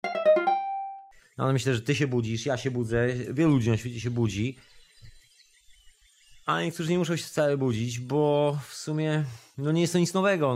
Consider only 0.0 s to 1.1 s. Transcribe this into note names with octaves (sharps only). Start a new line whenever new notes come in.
F5
E5
D#5
F4
G5